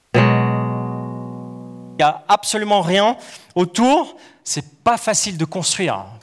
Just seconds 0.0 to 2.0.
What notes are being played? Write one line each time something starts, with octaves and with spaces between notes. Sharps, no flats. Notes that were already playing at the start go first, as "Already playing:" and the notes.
B2 F#3 G#3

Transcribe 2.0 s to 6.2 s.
n'y a absolument rien autour, c'est pas facile de construire.